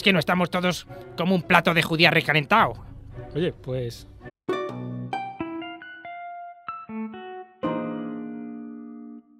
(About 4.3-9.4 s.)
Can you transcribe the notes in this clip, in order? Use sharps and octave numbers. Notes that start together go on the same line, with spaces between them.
F#4 D5
B1
G5
E4
F5
F#6
F5
E6
A3
F#4
E3 A#3 D4 D#4 G#4 C5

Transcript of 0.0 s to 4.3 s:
que no estamos todos como un plato de judía recalentado? Oye, pues.